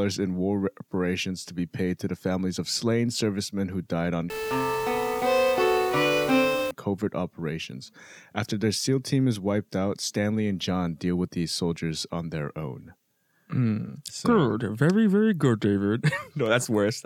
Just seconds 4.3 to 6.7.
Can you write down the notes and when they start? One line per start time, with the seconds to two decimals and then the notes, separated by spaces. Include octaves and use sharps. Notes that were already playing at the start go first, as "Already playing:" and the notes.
Already playing: A4
4.51 C3
4.86 B3
5.22 B3 C5
5.57 F#4 A4
5.93 D3 B4
6.29 C4 C5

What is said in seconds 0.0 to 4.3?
in war reparations to be paid to the families of slain servicemen who died on